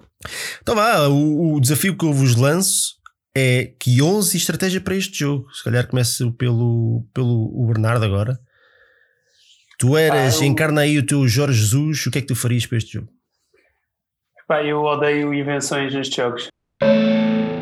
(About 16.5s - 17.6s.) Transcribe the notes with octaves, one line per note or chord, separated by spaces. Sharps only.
E2 A3 A4 C#5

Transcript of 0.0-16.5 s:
Então vá, o, o desafio que eu vos lanço é que 11 estratégia para este jogo. Se calhar começo pelo, pelo o Bernardo agora. Tu eras, ah, eu... encarna aí o teu Jorge Jesus, o que é que tu farias para este jogo? Pá, eu odeio invenções nestes jogos.